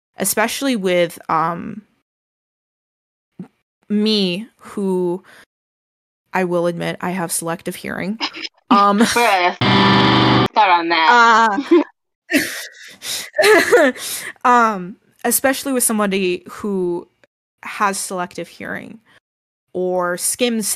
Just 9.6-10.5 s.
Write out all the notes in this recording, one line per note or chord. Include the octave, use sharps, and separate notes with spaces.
B2 G3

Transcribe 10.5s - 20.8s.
start on that. uh, um especially with somebody who has selective hearing or skims